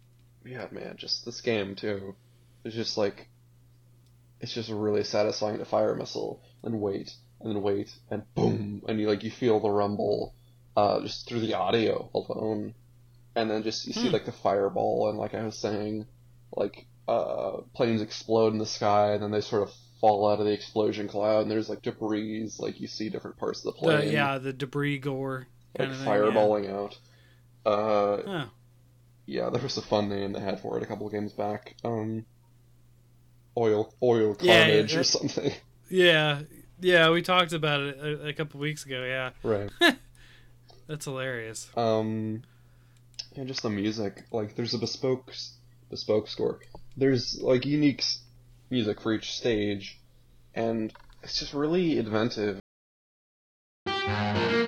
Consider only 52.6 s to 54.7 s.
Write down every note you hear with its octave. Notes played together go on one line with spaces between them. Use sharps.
G4
G#2
F3 A#4
A#3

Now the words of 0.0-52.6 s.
yeah, man, just this game too. It's just like it's just really satisfying to fire a missile and wait and then wait and boom and you like you feel the rumble uh, just through the audio alone, and then just you see Hmm. like the fireball and like I was saying, like uh, planes explode in the sky and then they sort of fall out of the explosion cloud and there's like debris like you see different parts of the The, plane yeah, the debris gore like of thing. fireballing out. Uh, Yeah. yeah, there was a fun name they had for it a couple of games back. Um, oil, oil carnage yeah, or something. yeah, yeah, we talked about it a, a couple weeks ago. Yeah, right. that's hilarious. Um, yeah, just the music. Like, there's a bespoke, bespoke score. There's like unique music for each stage, and it's just really inventive.